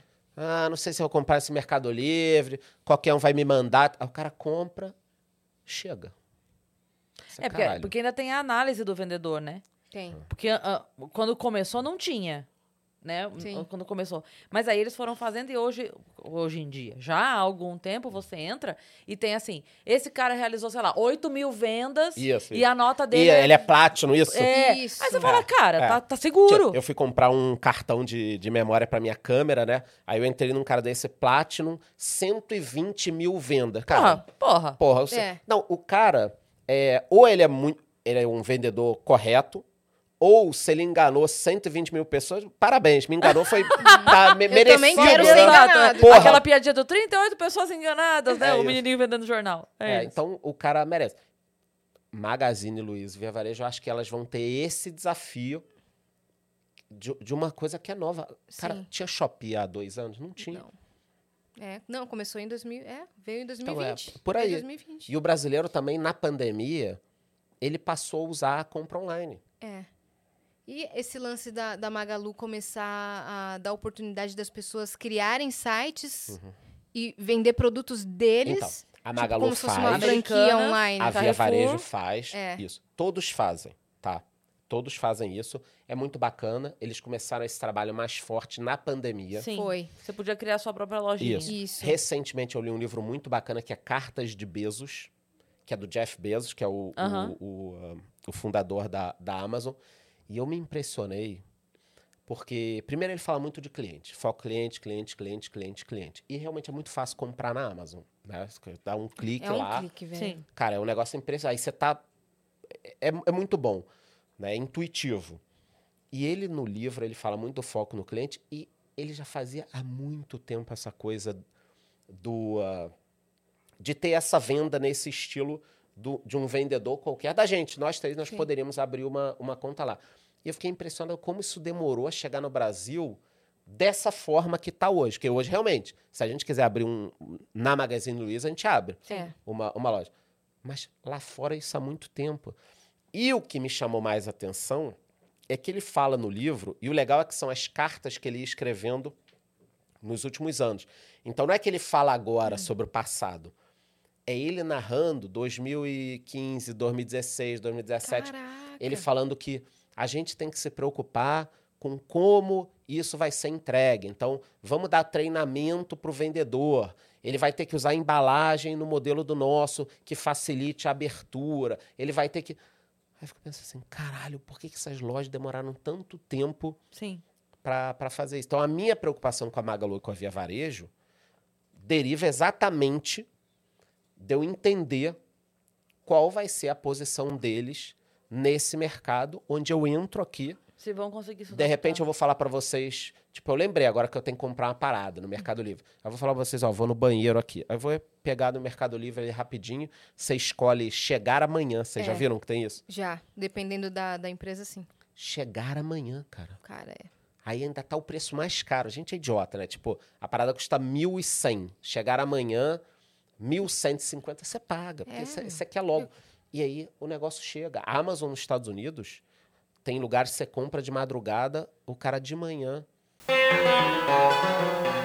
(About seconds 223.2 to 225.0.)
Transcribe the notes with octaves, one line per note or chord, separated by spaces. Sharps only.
C4
F2
B3
D#2
E4
C#3
B4
F#3
F3
B2